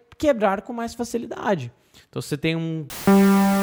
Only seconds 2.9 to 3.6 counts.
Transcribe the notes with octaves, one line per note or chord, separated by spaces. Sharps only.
G3